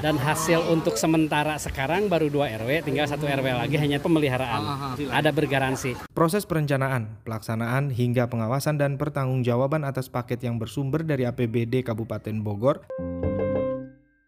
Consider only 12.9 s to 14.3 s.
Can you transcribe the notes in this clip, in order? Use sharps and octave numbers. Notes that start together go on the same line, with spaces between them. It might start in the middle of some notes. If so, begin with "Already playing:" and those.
Already playing: C5
F2
G1 C5
C5
C3
C5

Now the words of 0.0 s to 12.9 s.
Dan hasil untuk sementara sekarang baru 2 RW, tinggal satu RW lagi hanya pemeliharaan. Ada bergaransi. Proses perencanaan, pelaksanaan hingga pengawasan dan pertanggungjawaban atas paket yang bersumber dari APBD Kabupaten Bogor